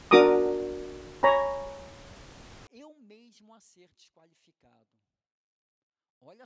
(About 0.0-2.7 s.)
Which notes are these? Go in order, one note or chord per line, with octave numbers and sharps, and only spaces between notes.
D4 F#4 A#4 A#5 D6 D#6
C#5 G#5 A#5 B5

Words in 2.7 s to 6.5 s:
eu mesmo a ser desqualificado. Olha